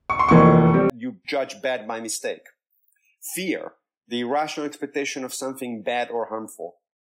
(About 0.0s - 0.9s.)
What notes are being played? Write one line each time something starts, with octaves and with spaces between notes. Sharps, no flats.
C#6
C6
F1 F2 E3 A#3 C#6
G3 C4